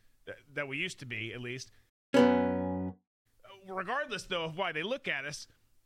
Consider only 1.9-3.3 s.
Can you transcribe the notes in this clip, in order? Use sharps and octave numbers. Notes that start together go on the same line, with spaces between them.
F#2 B3 C#4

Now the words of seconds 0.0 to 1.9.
that, that we used to be, at least.